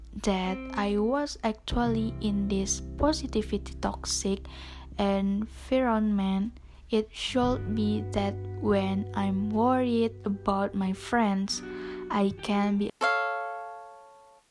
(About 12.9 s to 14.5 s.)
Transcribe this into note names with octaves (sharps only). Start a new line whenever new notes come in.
A4 C#5 F5